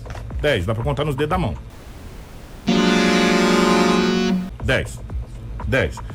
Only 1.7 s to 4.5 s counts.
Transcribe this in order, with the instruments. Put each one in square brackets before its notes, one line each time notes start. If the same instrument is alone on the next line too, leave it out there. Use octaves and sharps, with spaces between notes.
[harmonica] F3 G#3 D4 [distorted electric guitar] F#3 [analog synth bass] A#3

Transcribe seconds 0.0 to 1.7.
10, dá para contar nos dedos da mão.